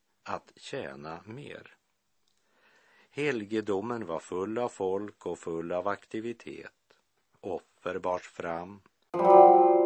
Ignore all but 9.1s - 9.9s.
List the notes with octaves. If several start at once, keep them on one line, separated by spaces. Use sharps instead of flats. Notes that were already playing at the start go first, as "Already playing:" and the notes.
F3
G3
F#3
F3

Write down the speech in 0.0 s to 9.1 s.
att tjäna mer. Helgedomen var full av folk och full av aktivitet. Offer bars fram,